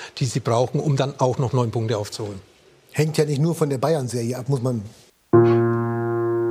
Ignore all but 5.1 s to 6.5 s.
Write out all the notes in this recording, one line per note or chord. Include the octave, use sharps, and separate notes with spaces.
A#2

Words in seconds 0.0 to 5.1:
die sie brauchen, um dann auch noch neun Punkte aufzuholen. Hängt ja nicht nur von der Bayern-Serie ab, muss man